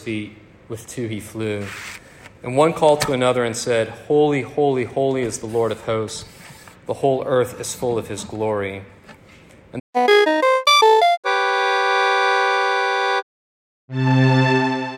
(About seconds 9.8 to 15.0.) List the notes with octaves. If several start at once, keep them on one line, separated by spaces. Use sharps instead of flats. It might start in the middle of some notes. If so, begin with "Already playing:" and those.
B3
G#4
D#4
C5
D6
A4
F5
G4 B4 C#5 D6
C3 A5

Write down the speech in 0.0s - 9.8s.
feet, with two he flew. And one called to another and said, Holy, holy, holy is the Lord of hosts. The whole earth is full of his glory. And